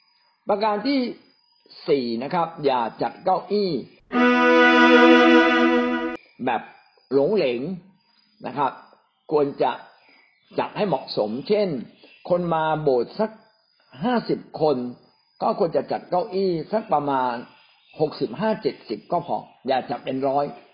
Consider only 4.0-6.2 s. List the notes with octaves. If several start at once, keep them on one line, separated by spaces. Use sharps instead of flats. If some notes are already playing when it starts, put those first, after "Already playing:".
B3 E4 B4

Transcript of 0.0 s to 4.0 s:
ประการที่สี่นะครับ อย่าจัดเก้าอี้